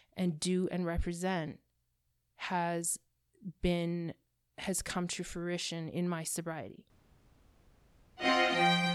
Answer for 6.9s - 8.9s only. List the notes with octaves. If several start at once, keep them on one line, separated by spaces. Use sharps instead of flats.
C4 F4 D#5 F#5
F3 G5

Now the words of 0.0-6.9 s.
and do and represent has been has come to fruition in my sobriety